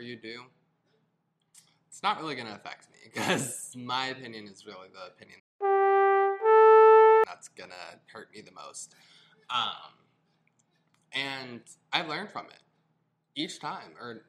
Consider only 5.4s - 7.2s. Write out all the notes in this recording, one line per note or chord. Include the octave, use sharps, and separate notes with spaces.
G4
A4